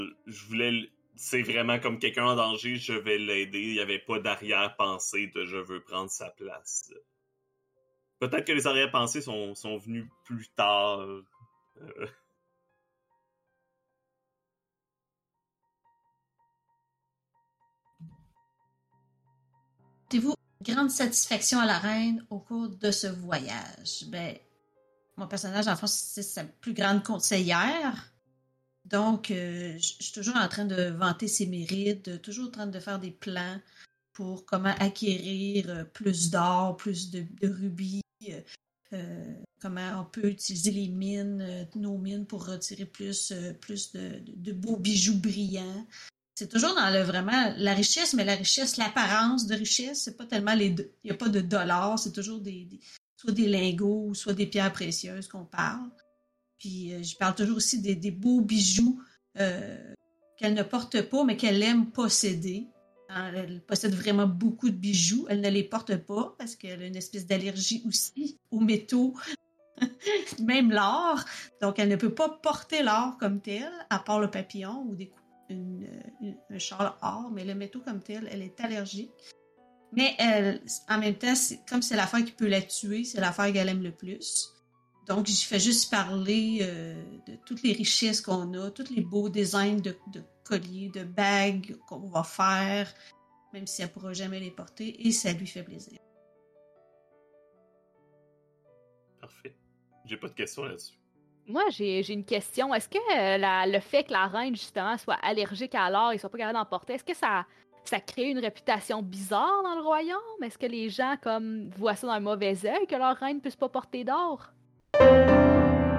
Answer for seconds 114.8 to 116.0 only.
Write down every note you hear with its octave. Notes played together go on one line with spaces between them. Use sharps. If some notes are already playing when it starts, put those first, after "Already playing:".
D5
E2 C4 C5
C3 G3 D4 D5
E2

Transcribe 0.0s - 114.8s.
je voulais c'est vraiment comme quelqu'un en danger, je vais l'aider. Il n'y avait pas d'arrière-pensée de je veux prendre sa place. Peut-être que les arrière-pensées sont, sont venues plus tard. Euh, grande satisfaction à la reine au cours de ce voyage? Ben, mon personnage, en fait, c'est sa plus grande conseillère. Donc, euh, je suis toujours en train de vanter ses mérites, toujours en train de faire des plans pour comment acquérir euh, plus d'or, plus de, rubis, euh, comment on peut utiliser les mines, nos mines pour retirer plus, plus de, beaux bijoux brillants. C'est toujours dans le vraiment la richesse, mais la richesse, l'apparence de richesse, c'est pas tellement les il n'y a pas de dollars, c'est toujours des, soit des lingots, soit des pierres précieuses qu'on parle. Puis euh, je parle toujours aussi des, beaux bijoux euh, qu'elle ne porte pas, mais qu'elle aime posséder. Hein, elle possède vraiment beaucoup de bijoux. Elle ne les porte pas parce qu'elle a une espèce d'allergie aussi aux métaux, même l'or. Donc elle ne peut pas porter l'or comme tel, à part le papillon ou des, une, un châle or, mais le métaux comme tel, elle est allergique. Mais elle, en même temps, comme c'est l'affaire qui peut la tuer, c'est l'affaire qu'elle aime le plus. Donc, je fais juste parler euh, de toutes les richesses qu'on a, tous les beaux designs de, colliers, de bagues qu'on va faire, même si elle ne pourra jamais les porter, et ça lui fait plaisir. Parfait. J'ai pas de questions là-dessus. Moi, j'ai une question. Est-ce que euh, le fait que la reine, justement, soit allergique à l'or et soit pas capable d'en porter, est-ce que ça, ça crée une réputation bizarre dans le royaume? Est-ce que les gens, comme, voient ça d'un mauvais œil, que leur reine ne puisse pas porter d'or?